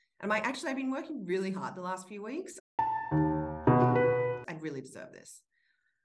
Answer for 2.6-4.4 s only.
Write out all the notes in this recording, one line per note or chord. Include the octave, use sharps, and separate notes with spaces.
A5
D#2
B2
F#4
B4